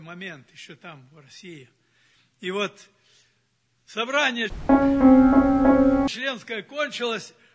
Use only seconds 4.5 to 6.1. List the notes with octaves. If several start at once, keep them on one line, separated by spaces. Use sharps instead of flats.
C#4
C4
C#4
C#4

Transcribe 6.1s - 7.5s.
членское кончилось,